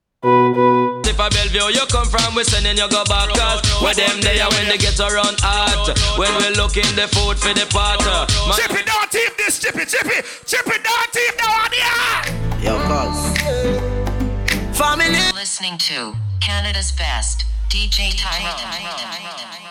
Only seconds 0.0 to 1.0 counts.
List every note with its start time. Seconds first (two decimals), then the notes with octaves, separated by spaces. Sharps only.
0.24 B2 B4
0.55 B2 B4